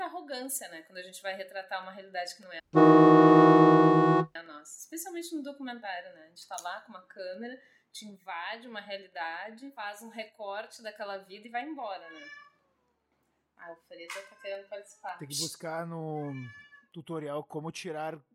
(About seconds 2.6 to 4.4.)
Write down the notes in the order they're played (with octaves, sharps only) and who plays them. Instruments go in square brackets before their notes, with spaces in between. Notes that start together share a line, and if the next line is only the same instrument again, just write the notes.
[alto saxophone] D#3 [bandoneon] E3 F#4